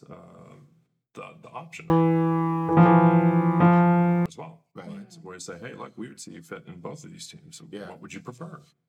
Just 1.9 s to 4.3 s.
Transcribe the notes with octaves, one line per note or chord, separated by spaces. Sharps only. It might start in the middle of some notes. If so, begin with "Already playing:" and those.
Already playing: E3
E3
F3
E3
F3